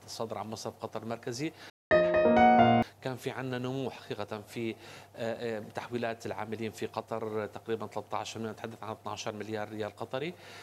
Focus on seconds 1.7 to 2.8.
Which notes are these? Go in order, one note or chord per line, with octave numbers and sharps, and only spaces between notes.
F3 D#5
D#5
A#3
F#5
A#2 F5